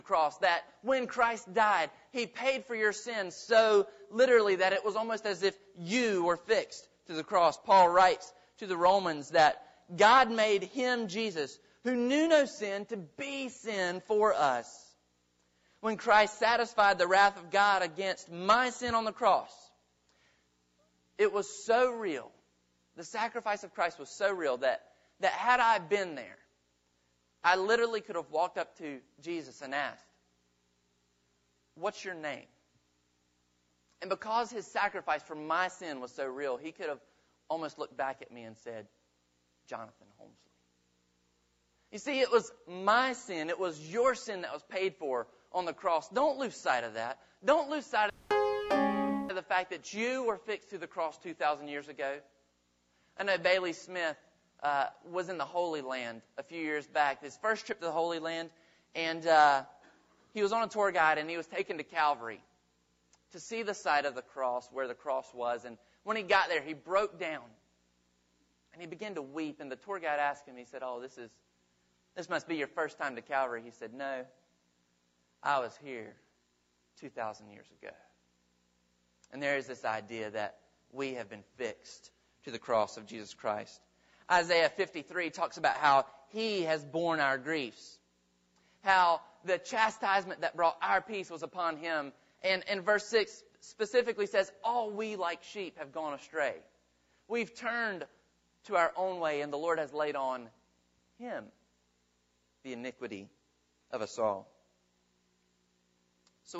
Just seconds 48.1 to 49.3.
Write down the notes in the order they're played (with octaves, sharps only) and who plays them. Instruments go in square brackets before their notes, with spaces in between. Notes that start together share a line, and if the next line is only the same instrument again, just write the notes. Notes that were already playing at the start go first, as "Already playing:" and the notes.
[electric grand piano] G#4 [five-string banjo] C5
[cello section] G#3 C#4 [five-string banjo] G4 D5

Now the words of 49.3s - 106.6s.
of the fact that you were fixed to the cross 2,000 years ago. I know Bailey Smith uh, was in the Holy Land a few years back, his first trip to the Holy Land, and uh, he was on a tour guide and he was taken to Calvary to see the site of the cross, where the cross was. And when he got there, he broke down and he began to weep. And the tour guide asked him, he said, Oh, this is, this must be your first time to Calvary. He said, No, I was here 2,000 years ago. And there is this idea that we have been fixed to the cross of Jesus Christ. Isaiah 53 talks about how he has borne our griefs, how the chastisement that brought our peace was upon him. And, and verse 6 specifically says, All we like sheep have gone astray. We've turned to our own way, and the Lord has laid on him the iniquity of us all. So,